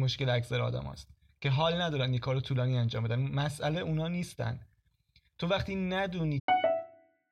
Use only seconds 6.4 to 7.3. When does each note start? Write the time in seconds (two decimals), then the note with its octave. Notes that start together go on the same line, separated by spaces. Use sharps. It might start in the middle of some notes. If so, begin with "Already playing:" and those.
6.48 F#5
6.64 E5